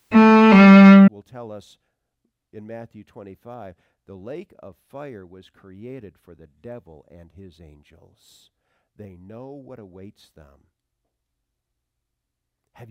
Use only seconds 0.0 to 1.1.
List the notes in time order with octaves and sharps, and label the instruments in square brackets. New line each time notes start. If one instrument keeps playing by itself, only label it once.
[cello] A3
G3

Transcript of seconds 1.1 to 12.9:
will tell us in Matthew 25, the lake of fire was created for the devil and his angels. They know what awaits them. Have